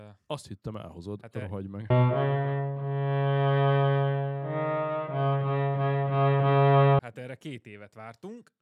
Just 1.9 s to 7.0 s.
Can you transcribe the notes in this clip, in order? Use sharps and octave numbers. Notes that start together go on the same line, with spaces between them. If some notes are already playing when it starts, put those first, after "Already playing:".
Already playing: B2
C#3
C#3
D#3
C#3
C#3
C#3
C#3
C#3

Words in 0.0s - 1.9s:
Azt hittem elhozod, Hát hát e- hagyj meg.